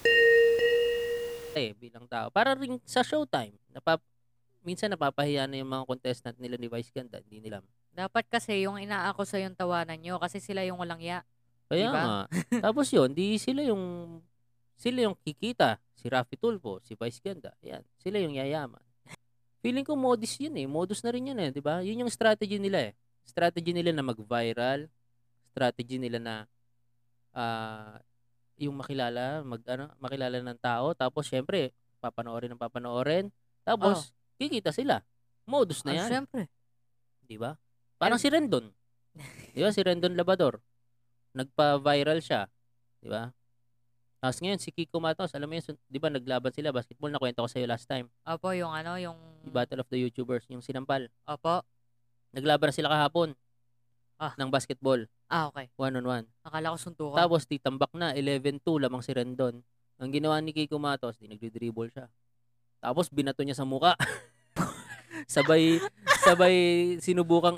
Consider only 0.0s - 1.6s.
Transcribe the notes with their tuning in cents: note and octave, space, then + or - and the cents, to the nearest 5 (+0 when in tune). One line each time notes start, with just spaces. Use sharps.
A#4 -5
A#4 +30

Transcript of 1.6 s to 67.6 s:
eh bilang tao. Para ring sa showtime, napap minsan napapahiya na yung mga contestant nila ni Vice Ganda, hindi nila Dapat kasi yung inaako sa yung tawanan nyo kasi sila yung walang ya. Kaya Diba? nga. Tapos yun, di sila yung sila yung kikita. Si Rafi Tulfo, si Vice Ganda. Yan. Sila yung yayaman. Feeling ko modus yun eh. Modus na rin yun eh. Di ba? Yun yung strategy nila eh. Strategy nila na mag-viral. Strategy nila na ah yung makilala, mag, ano, makilala ng tao. Tapos syempre, papanoorin ng papanoorin. Tapos, kikita sila. Modus na Ah, yan. syempre. Di ba? Parang si Rendon. Di ba? Si Rendon Labador. Nagpa-viral siya. Di ba? Tapos ngayon, si Kiko Matos, alam mo yun, di ba naglaban sila, basketball, nakwento ko sa'yo last time. Opo, yung ano, yung... Battle of the YouTubers, yung sinampal. Opo. Naglaban na sila kahapon. Ah. Ng basketball, Ah, okay. one-on-one. Akala ko suntukan. Tapos, titambak na, 11-2 lamang si Rendon. Ang ginawa ni Kiko Matos, di nagdi-dribble siya. Tapos, binato niya sa muka. sabay, sabay sinubukang